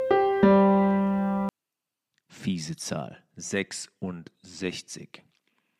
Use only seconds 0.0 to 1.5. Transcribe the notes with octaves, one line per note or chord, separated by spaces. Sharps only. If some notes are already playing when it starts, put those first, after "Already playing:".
Already playing: C5
G4
G3